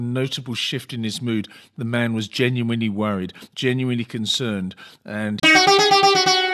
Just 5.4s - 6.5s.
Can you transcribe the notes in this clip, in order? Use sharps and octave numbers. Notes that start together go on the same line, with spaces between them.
D#4
F#4
G4
G#4
G4
G4
F#4
F#4